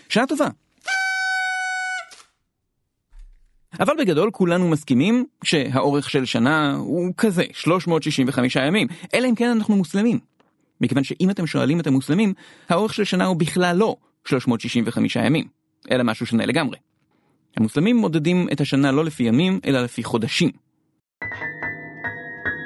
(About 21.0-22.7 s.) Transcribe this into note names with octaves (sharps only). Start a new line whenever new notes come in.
B6
A#6
A6 B6
A6 B6
G#6 A#6
G#6 A#6